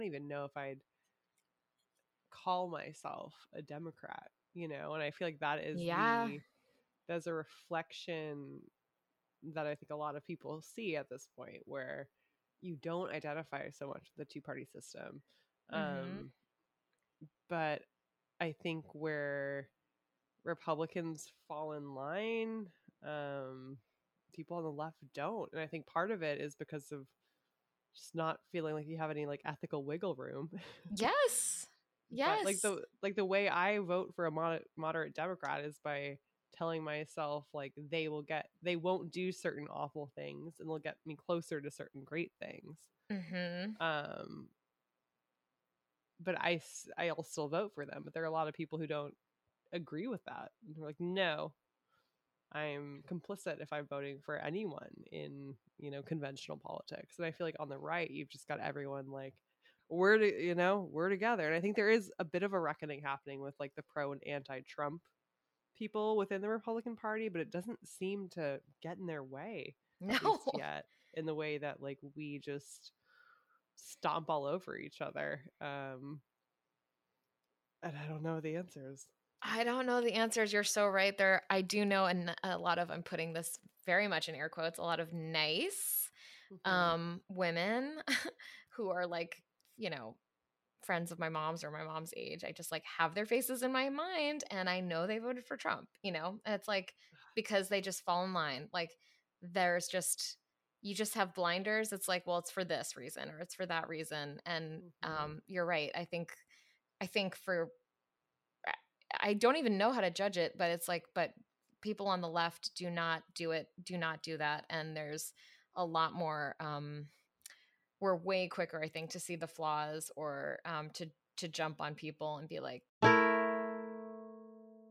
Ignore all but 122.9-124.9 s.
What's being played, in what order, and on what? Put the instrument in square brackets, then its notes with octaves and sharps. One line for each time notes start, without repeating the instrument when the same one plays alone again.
[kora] A3 E4 A#4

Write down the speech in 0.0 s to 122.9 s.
even know if I'd call myself a Democrat, you know, and I feel like that is Yeah. the that's a reflection that I think a lot of people see at this point where you don't identify so much with the two party system. Mhm. Um but I think where Republicans fall in line, um, people on the left don't. And I think part of it is because of just not feeling like you have any like ethical wiggle room. Yes. Yes. But like the like the way I vote for a mod- moderate Democrat is by telling myself like they will get they won't do certain awful things and they'll get me closer to certain great things. Mhm. Um but I I'll still vote for them, but there are a lot of people who don't agree with that. And they're like, "No. I'm complicit if I'm voting for anyone in, you know, conventional politics." And I feel like on the right, you've just got everyone like we're to, you know, we're together. And I think there is a bit of a reckoning happening with like the pro and anti-Trump people within the Republican Party, but it doesn't seem to get in their way No. yet in the way that like we just stomp all over each other. Um and I don't know the answers. I don't know the answers. You're so right there. I do know and a lot of I'm putting this very much in air quotes, a lot of nice Mhm. um women who are like, you know, friends of my mom's or my mom's age. I just like have their faces in my mind and I know they voted for Trump, you know? And it's like because they just fall in line. Like there's just you just have blinders. It's like, well, it's for this reason or it's for that reason. And Mhm. um you're right. I think I think for I- I don't even know how to judge it, but it's like, but people on the left do not do it, do not do that. And there's a lot more um we're way quicker, I think, to see the flaws or um to to jump on people and be like,